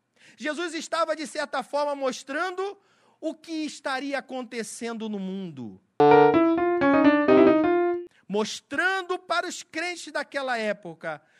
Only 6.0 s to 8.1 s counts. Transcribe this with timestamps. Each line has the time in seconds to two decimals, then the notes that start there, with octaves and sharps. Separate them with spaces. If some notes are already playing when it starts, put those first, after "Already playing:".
Already playing: D3
6.11 A#4
6.34 E4
6.57 F4
6.81 C#4
6.93 D#4
7.04 D4
7.28 C3 D#4
7.37 E4
7.47 D#4
7.64 F4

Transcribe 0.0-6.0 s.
Jesus estava, de certa forma, mostrando o que estaria acontecendo no mundo,